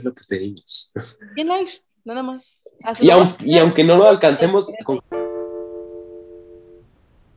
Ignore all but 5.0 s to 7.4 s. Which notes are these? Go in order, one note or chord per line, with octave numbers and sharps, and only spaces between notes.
F4 A4 D5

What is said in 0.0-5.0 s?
lo que pedimos. 100 likes, nada más. Y, y, aunque no lo alcancemos con